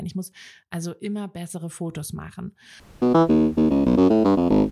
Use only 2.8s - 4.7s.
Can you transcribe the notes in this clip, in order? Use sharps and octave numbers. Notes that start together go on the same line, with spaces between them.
B2
E3
D#2
D#2
C#2
B1
F#2
A2
G2
F2
G#1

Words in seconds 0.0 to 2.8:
Ich muss also immer bessere Fotos machen.